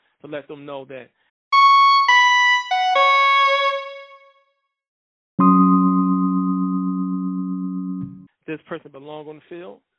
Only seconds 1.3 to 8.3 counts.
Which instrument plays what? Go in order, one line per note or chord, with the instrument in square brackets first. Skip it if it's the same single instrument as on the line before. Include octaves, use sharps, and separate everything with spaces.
[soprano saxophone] C#6
B5
F#5
C#5
[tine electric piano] F#3 C#4 C6 D#6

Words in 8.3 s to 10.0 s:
this person belongs on the field,